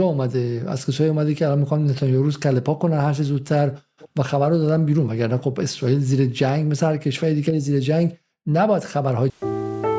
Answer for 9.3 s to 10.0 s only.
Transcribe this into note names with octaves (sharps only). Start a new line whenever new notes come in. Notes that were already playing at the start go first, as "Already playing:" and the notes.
A2 G4
A4